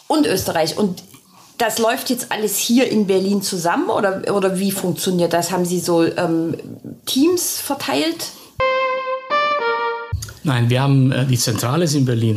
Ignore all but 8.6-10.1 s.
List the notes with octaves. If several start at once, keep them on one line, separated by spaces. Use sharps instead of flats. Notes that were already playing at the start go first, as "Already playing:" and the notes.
Already playing: C5
D5
A#4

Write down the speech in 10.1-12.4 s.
Nein, wir haben äh, die Zentrale ist in Berlin.